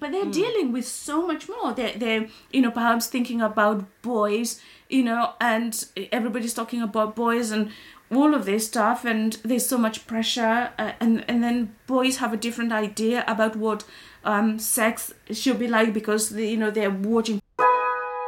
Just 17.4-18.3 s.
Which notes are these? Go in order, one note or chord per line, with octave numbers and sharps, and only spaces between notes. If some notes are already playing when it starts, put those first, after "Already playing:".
B4 D#5 G#5 B5